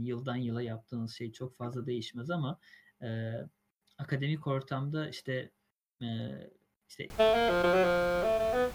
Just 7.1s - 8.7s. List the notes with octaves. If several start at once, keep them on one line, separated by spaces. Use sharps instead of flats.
A3
A#3
F3
F3
F#3
F3
A3
A3
B3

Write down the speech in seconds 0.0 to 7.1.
yıldan yıla yaptığınız şey çok fazla değişmez ama e, akademik ortamda işte e, işte